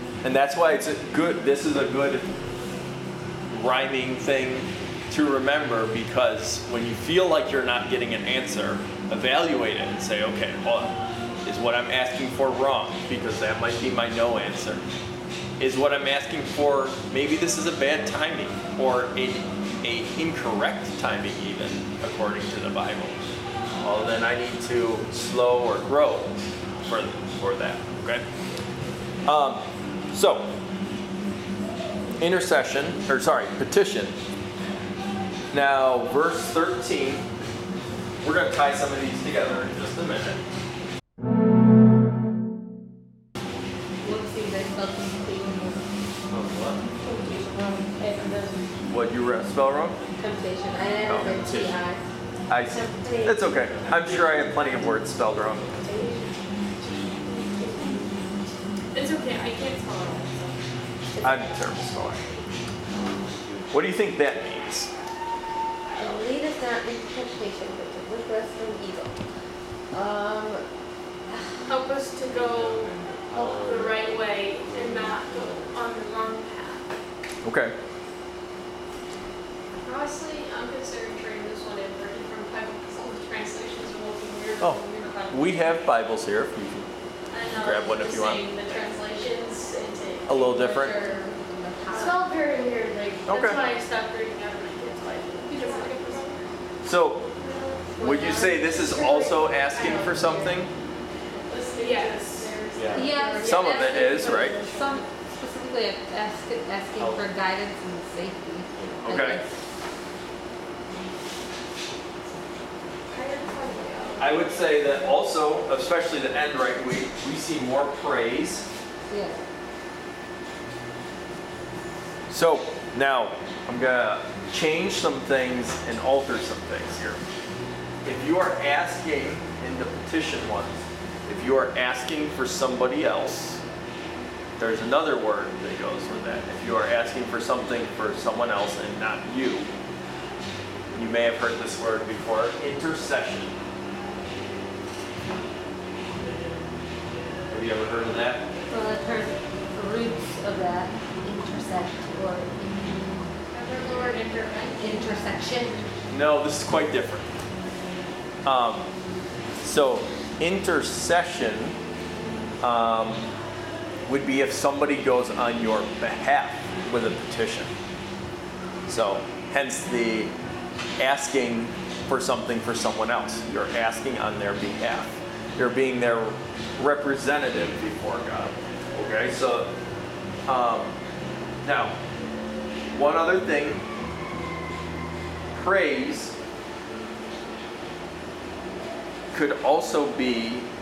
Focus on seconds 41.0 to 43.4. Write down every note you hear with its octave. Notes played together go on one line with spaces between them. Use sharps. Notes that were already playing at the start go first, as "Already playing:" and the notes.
B2 F#3 A3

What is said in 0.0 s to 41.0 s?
And that's why it's a good, this is a good rhyming thing to remember because when you feel like you're not getting an answer, evaluate it and say, okay, well, is what I'm asking for wrong? Because that might be my no answer. Is what I'm asking for, maybe this is a bad timing or a, a incorrect timing even, according to the Bible. Well, then I need to slow or grow for, for that, okay? Um, so, intercession, or sorry, petition. Now, verse 13, we're going to tie some of these together in just a minute.